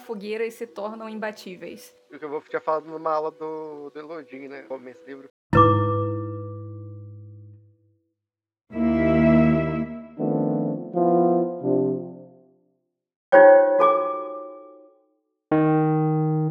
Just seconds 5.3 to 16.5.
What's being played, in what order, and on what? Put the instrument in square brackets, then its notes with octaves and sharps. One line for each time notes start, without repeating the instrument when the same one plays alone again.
[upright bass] G#2 D#4 [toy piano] E4 B4 D6
[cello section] D#2 A#3 E4 E5
[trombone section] D#3 F3 A3 B3 C4 D4
F3 B3 E4 F4
C3 F3 D4
[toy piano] D#4 F4 G4 C5 C#5 G5
F#4 A4 G#5 D6
[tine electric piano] D#3